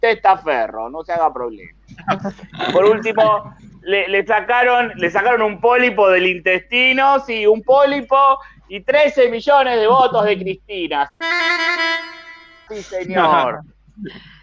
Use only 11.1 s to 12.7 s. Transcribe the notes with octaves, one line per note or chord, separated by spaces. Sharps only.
E4
F4
E4
F4
E4
F4
E4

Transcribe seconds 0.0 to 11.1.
testaferro, no se haga problema. Por último, le, sacaron, le sacaron un pólipo del intestino, sí, un pólipo y 13 millones de votos de Cristina,